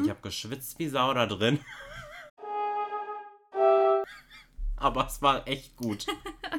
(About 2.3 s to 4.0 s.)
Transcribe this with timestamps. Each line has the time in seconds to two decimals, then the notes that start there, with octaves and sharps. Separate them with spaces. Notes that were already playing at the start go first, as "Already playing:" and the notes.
2.43 G#4
3.54 G4 E5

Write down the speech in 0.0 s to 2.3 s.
Ich habe geschwitzt wie Sau da drin.